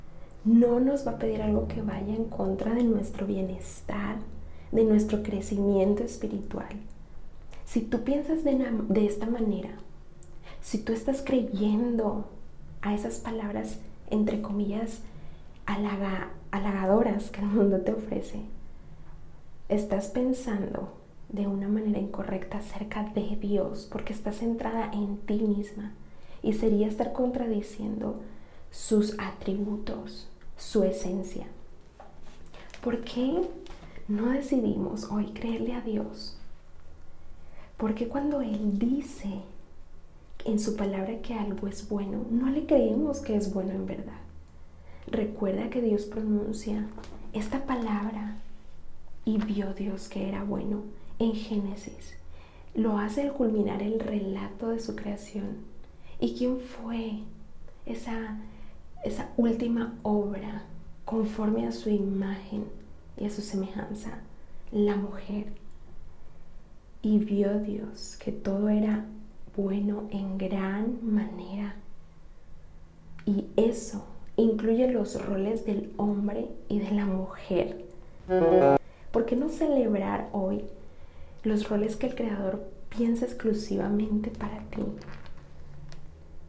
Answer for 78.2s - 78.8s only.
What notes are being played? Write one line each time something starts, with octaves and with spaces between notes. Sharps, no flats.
F#3
E3
F#3
C#3